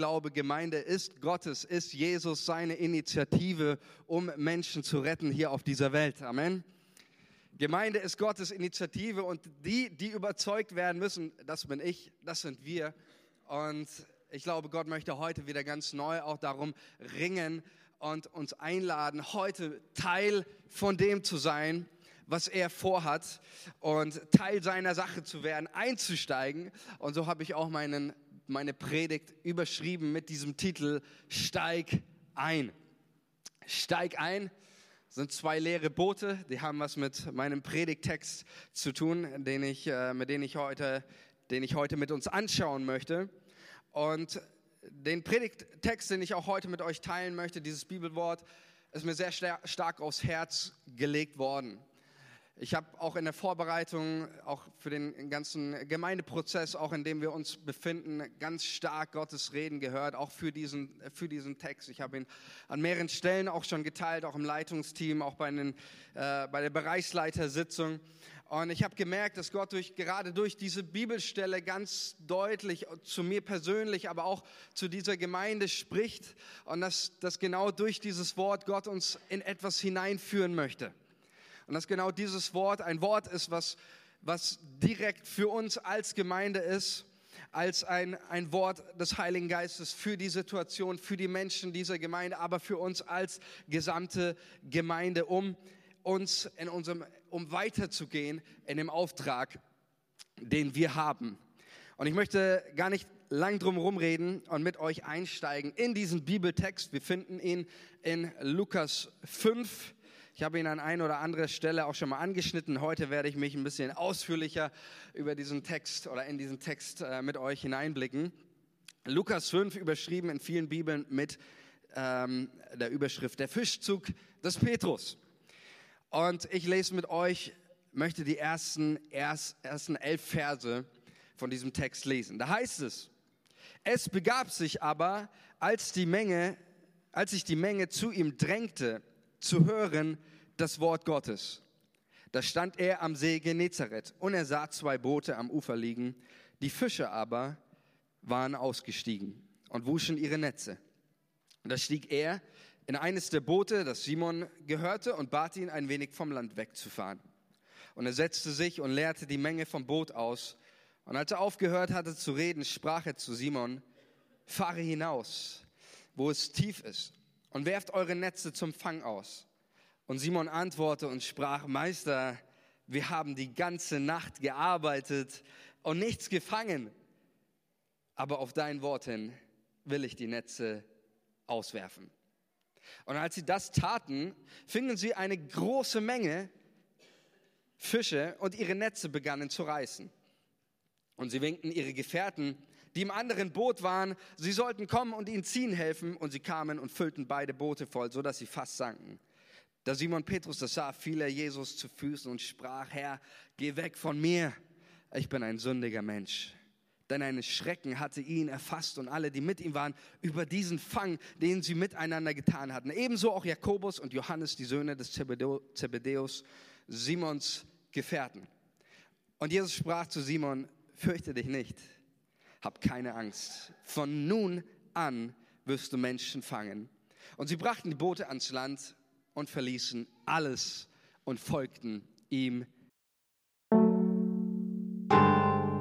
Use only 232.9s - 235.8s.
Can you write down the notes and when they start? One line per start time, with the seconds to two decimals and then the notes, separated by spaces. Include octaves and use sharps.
233.72 F#3 A3
235.10 G2 D3 G#3 G4 C5 A5